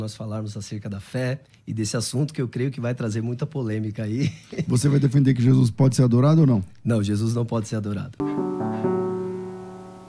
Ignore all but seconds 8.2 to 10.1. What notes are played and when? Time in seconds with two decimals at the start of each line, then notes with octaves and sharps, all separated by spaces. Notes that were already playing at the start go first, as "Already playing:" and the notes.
Already playing: D3 G3
8.37 F#3
8.60 A2
8.84 F#3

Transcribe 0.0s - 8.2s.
nós falarmos acerca da fé e desse assunto que eu creio que vai trazer muita polêmica aí. Você vai defender que Jesus pode ser adorado ou não? Não, Jesus não pode ser adorado.